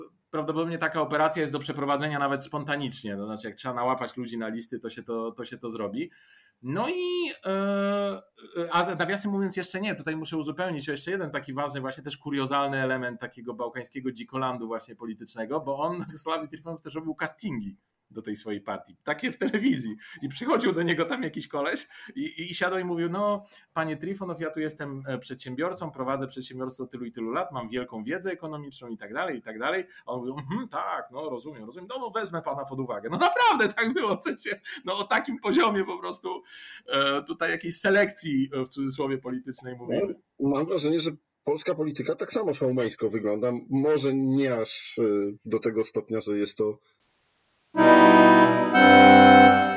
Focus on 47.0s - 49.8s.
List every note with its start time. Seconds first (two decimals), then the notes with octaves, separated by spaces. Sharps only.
47.77 B2 G3 D#4 E4
48.74 G2 G3 C4 F#5 E6 G6